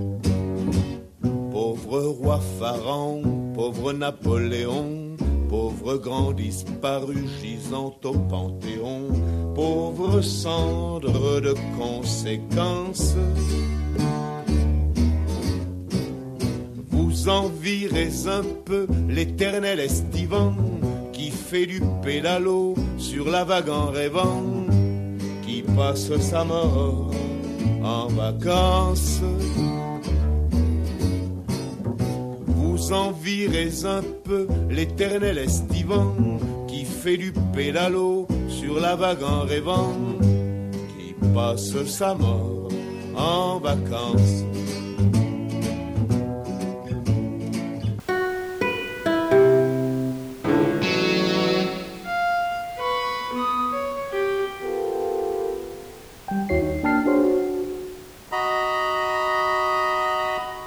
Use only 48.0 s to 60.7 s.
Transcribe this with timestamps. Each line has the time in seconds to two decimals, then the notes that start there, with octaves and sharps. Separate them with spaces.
48.09 F#4
48.61 B4
49.06 E4
49.31 C3
50.44 C#2 A2 D3
50.83 A1 F#3
52.05 F5
52.78 B4 C#6
53.33 B3 D#6
53.72 C#5
54.12 G4
54.63 B3 F4 G4 A4 A#4
56.28 G3 G5
56.49 D#2 E4 F#4 C#5 C7
56.62 D#4
56.83 A#3 D4 G5 A5 F6 C7
57.06 D4 F#4 G#4 C5 C#5
57.24 F#4
58.32 F#4 D#5 A#5 B5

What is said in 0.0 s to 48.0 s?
Pauvre roi Pharaon, pauvre Napoléon, pauvre grand disparu gisant au Panthéon, pauvre cendre de conséquences vous envirez un peu l'éternel estivant qui fait du pédalo sur la vague en rêvant, qui passe sa mort en vacances. Vous envirez un peu l'éternel estivant qui fait du pédalo sur la vague en rêvant, qui passe sa mort en vacances.